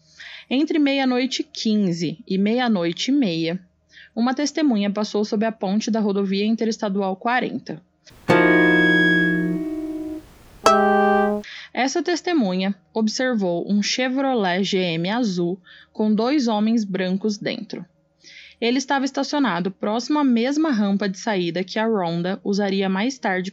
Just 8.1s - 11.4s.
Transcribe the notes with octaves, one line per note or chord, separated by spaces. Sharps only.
F3 A#3 D#4 E4 F#4 G#6
G#3 G4 E5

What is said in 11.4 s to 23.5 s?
Essa testemunha observou um Chevrolet GM azul com dois homens brancos dentro. Ele estava estacionado próximo à mesma rampa de saída que a Ronda usaria mais tarde